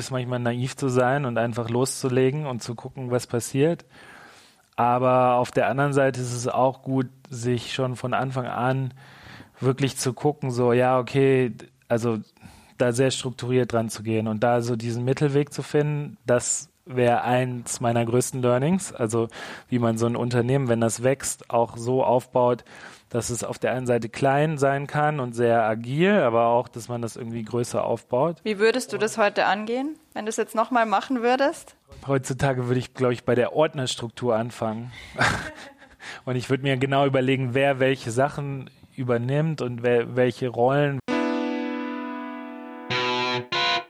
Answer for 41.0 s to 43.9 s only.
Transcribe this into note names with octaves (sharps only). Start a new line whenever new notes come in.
B3 D4 E4
B2
F4 B4